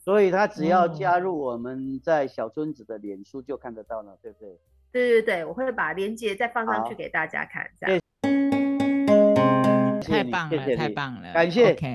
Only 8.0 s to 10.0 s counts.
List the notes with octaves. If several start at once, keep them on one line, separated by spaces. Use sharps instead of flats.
C#4
C#4
C#4
G#3
C3
G#3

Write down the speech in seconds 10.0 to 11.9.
太棒了，太棒了，感谢。